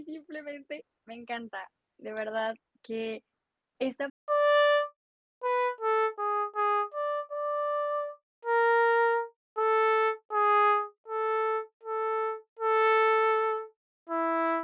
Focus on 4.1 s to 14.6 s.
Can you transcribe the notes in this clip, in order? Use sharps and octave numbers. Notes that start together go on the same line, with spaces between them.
D5
B4
A4
G#4
G#4
D5
D5
A#4
A4
G#4
A4
A4
A4
E4